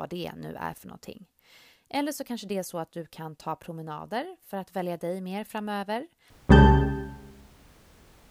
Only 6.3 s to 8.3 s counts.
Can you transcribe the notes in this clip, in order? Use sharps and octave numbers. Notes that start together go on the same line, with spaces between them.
C2 C#3 G#3 G4 A5 G6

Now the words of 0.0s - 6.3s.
vad det nu är för någonting. Eller så kanske det är så att du kan ta promenader för att välja dig mer framöver,